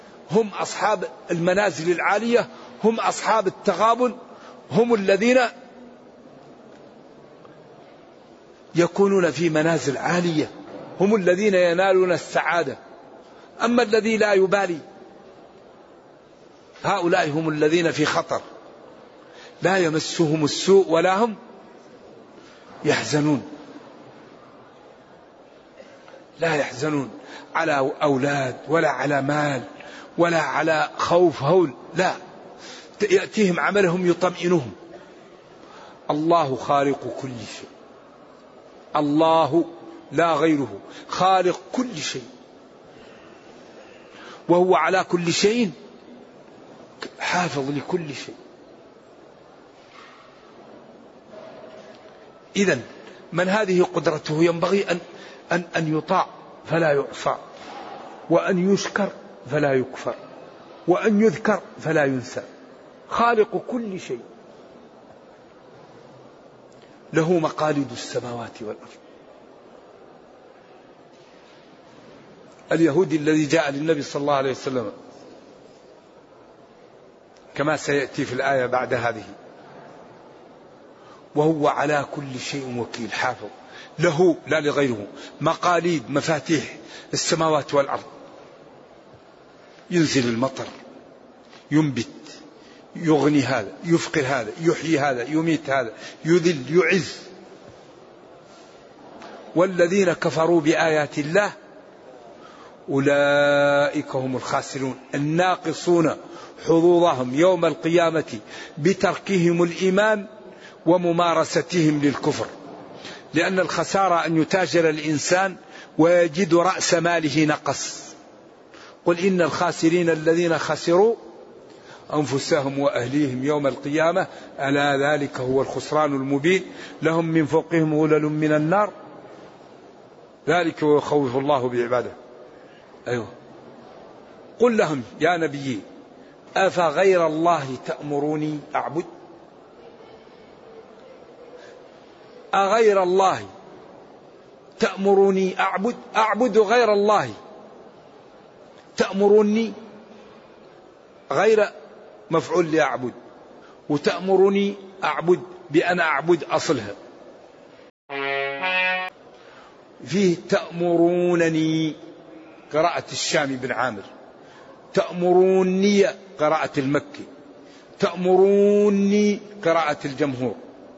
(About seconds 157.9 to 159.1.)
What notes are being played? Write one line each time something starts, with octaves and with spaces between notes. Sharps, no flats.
C#3
F#3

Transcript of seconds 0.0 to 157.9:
هم أصحاب المنازل العالية هم أصحاب التغابن هم الذين يكونون في منازل عالية. هم الذين ينالون السعادة. أما الذي لا يبالي هؤلاء هم الذين في خطر. لا يمسهم السوء ولا هم يحزنون. لا يحزنون على أولاد ولا على مال ولا على خوف هول لا. يأتيهم عملهم يطمئنهم. الله خالق كل شيء. الله لا غيره. خالق كل شيء. وهو على كل شيء حافظ لكل شيء. إذا من هذه قدرته ينبغي أن أن أن يطاع فلا يعصى. وأن يشكر فلا يكفر. وأن يذكر فلا ينسى. خالق كل شيء. له مقاليد السماوات والأرض. اليهودي الذي جاء للنبي صلى الله عليه وسلم كما سيأتي في الآية بعد هذه. وهو على كل شيء وكيل حافظ. له لا لغيره مقاليد مفاتيح السماوات والأرض. ينزل المطر ينبت يغني هذا يفقر هذا يحيي هذا يميت هذا يذل يعز. والذين كفروا بآيات الله أولئك هم الخاسرون. الناقصون حظوظهم يوم القيامة بتركهم الإيمان وممارستهم للكفر. لأن الخسارة أن يتاجر الإنسان ويجد رأس ماله نقص. قل إن الخاسرين الذين خسروا أنفسهم وأهليهم يوم القيامة ألا ذلك هو الخسران المبين. لهم من فوقهم غلل من النار. ذلك ويخوف الله بعباده. أيوه. قل لهم يا نبي أفغير الله تأمروني أعبد؟ أغير الله تأمروني أعبد؟ أعبد غير الله. تأمروني غير مفعول لأعبد وتأمرني أعبد بأن أعبد أصلها.